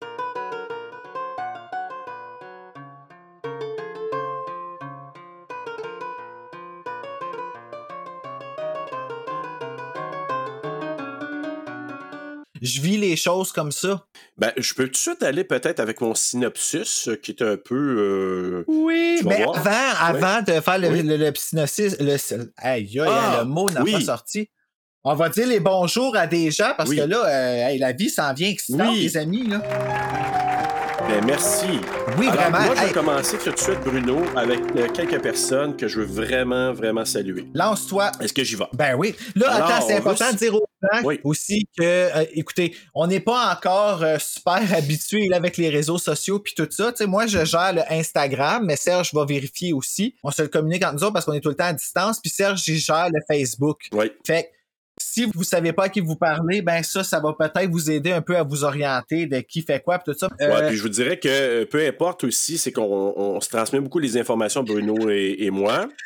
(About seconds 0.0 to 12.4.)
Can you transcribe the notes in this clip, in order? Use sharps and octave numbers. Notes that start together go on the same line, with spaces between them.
A#2 A#4
B4
F#3 B4
A#4
A#2 A#4
B4
F#3
C5
A#2 F#5
F5
F#3 F#5
C5
A#2 B4
F#3
C#3
F3
C#3 A#4
A4
F3 G#4
A4
C#3 C5
F3
C#3
F3
A#2 B4
A#4
A4
F3 A#4
B4
A#2
F3
A#2 B4
C#5
F3 C5
A#4
B4
A#2
D5
F3 C#5
C5
C3 C#5
C#5
D#3 F#3 D#5
C#5
C#5
C3 C5
A#4
D#3 F#3 C5
B4
C3 A#4
B4
D#3 F#3 C5
C#5
C3 C5
A4
D#3 F#3 A4
D#4
B2 C#4
D4
F#3
D#4
B2 D4
C#4
F#3
D4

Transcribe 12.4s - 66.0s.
je vis les choses comme ça. Ben, je peux tout de suite aller peut-être avec mon synopsis, euh, qui est un peu... euh, Oui, mais voir. avant, avant de faire le, Oui. le, le synopsis, le, aïe, aïe, Ah, le mot n'a oui. pas sorti. On va dire les bonjours à des gens parce Oui. que là, euh, hey, la vie s'en vient excitante, Oui. les amis. Là. Ben, merci. Oui, Alors, vraiment. Moi, je vais Hey, commencer tout de suite, Bruno, avec euh, quelques personnes que je veux vraiment, vraiment saluer. Lance-toi. Est-ce que j'y vais? Ben oui. Là, Alors, attends, c'est va important de dire aux gens Oui. aussi que, euh, écoutez, on n'est pas encore euh, super habitué avec les réseaux sociaux puis tout ça. Tu sais, moi, je gère le Instagram, mais Serge va vérifier aussi. On se le communique entre nous autres parce qu'on est tout le temps à distance. Puis Serge, il gère le Facebook. Oui. Fait que si vous savez pas à qui vous parlez, ben ça, ça va peut-être vous aider un peu à vous orienter de qui fait quoi tout ça. Ouais, Euh, puis je vous dirais que euh, peu importe aussi, c'est qu'on on se transmet beaucoup les informations, Bruno et, et moi.